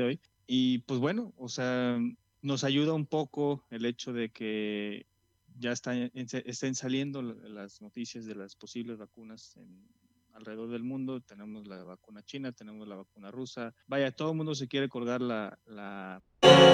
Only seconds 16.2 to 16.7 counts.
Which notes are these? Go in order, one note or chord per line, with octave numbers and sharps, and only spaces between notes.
D3 F3 A#3 C#4 F#4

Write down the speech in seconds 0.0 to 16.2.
de hoy. Y pues bueno, o sea, nos ayuda un poco el hecho de que ya están, estén saliendo las noticias de las posibles vacunas en, alrededor del mundo. Tenemos la vacuna china, tenemos la vacuna rusa. Vaya, todo el mundo se quiere colgar la, la